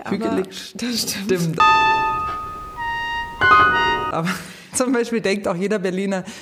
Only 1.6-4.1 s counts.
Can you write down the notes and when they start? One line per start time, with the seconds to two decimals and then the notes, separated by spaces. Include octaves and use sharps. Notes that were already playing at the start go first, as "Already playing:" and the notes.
Already playing: A5 D#6
2.78 A#5
3.41 C6 F#6
3.51 D#6
3.60 F#6
3.73 A#5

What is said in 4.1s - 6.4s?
Aber zum Beispiel denkt auch jeder Berliner,